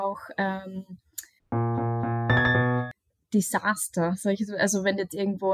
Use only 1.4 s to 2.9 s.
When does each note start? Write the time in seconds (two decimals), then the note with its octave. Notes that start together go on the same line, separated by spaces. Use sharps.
1.52 A#2
1.78 A#2
2.03 A#2
2.30 B2 A6
2.37 G#6
2.45 A6
2.55 B2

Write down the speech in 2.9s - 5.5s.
Desaster. Also wenn jetzt irgendwo